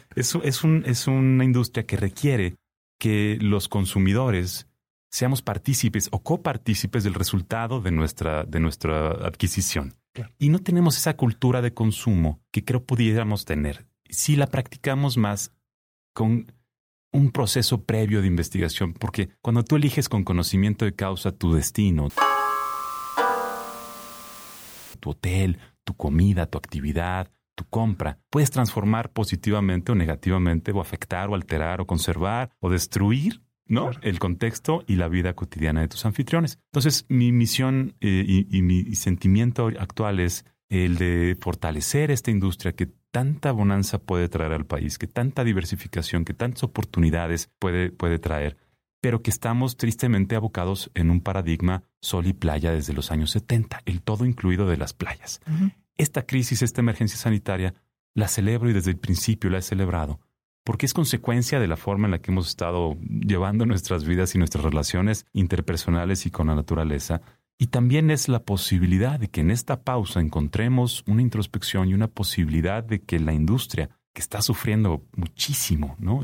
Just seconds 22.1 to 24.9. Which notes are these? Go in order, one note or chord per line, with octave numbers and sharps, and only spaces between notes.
G#4 C#5 C6 D6 E6
G3 A#3 B3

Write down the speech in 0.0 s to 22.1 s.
eso es, un, es una industria que requiere que los consumidores seamos partícipes o copartícipes del resultado de nuestra, de nuestra adquisición. Y no tenemos esa cultura de consumo que creo pudiéramos tener si la practicamos más con un proceso previo de investigación, porque cuando tú eliges con conocimiento de causa tu destino,